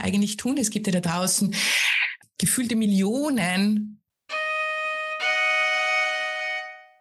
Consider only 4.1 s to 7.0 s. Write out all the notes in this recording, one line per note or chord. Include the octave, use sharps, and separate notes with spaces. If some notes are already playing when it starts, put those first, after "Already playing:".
D#5
D#5 F#5